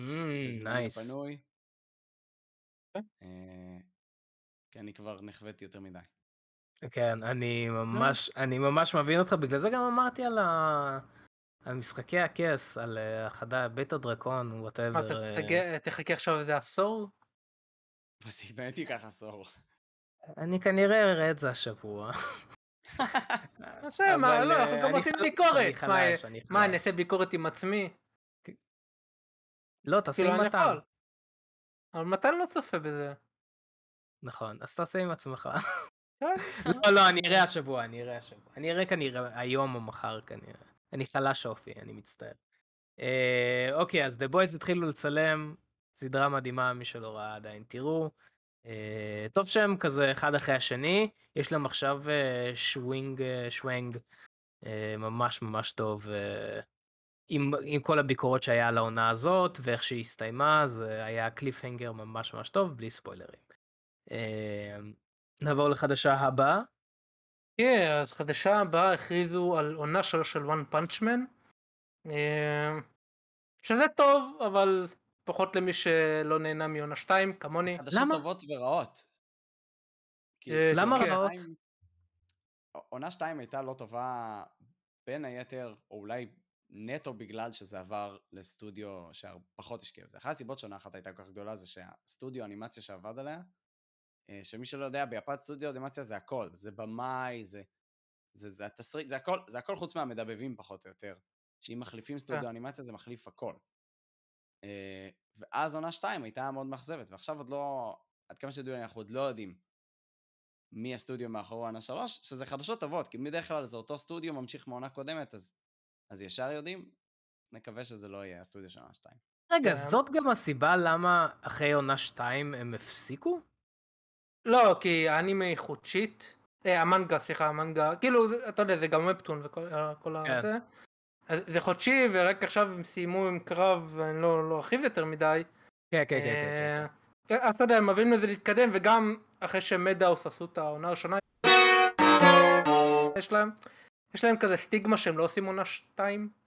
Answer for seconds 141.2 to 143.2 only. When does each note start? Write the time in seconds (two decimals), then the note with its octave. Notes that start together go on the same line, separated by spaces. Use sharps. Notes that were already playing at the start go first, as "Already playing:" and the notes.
141.44 A#3 B3 F#4
141.99 G2 A#2 A#3
142.20 F3 C#4 F4
142.65 D3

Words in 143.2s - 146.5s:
יש להם, יש להם כזה סטיגמה שהם לא עושים עונה 2,